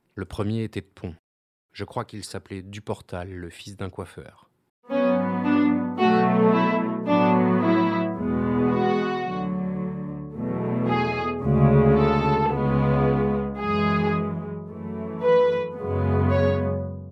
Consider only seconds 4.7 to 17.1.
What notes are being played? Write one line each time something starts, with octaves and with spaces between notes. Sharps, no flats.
G#2 F#3 B3 C#4
D4
B2 F#3 A3 F#4
E4
A2 F#3 B3 D4
E4
E2 B2 G#3 B3
F#4
D2 D3 F#3
E2 B2 F#3 A3
G#4
D2 C#3 G#3
A4
C#2 C#3 G#3 B3
F#2 E3 G#3 G#4
F#2 E3 A3
B4
F#2 C#3 G#3 B3
C#5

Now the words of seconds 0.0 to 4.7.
Le premier était de Pont. Je crois qu'il s'appelait Duportal, le fils d'un coiffeur.